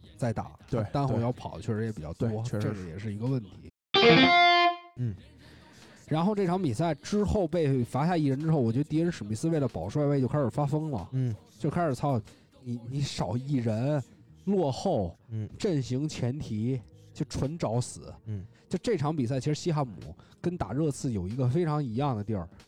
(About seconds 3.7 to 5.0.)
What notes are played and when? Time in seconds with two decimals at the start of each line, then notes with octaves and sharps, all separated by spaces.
3.96 G4
4.02 A#3
4.09 E3
4.16 C4
4.23 F4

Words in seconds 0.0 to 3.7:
再打，对对单后腰跑的确实也比较多，确实这个也是一个问题。